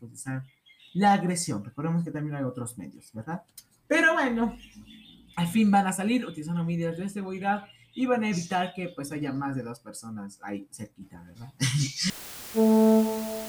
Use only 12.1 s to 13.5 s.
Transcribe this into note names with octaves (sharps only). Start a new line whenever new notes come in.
A3